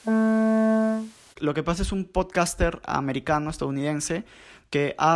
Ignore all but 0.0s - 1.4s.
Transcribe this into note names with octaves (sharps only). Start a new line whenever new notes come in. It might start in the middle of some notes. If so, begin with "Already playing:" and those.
A3